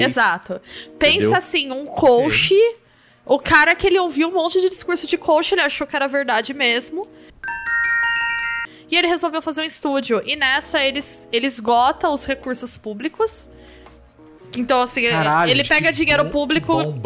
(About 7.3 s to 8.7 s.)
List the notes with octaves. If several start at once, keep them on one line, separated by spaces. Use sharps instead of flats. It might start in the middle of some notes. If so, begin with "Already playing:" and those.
G6
A#5 A6
F6 G6 A#6
F6 A#6 D7
A#5 F7
A#5 E7
D7
F6 C7 E7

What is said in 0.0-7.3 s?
Exato. Pensa Entendeu? assim, um coach. O cara que ele ouviu um monte de discurso de coach, ele achou que era verdade mesmo.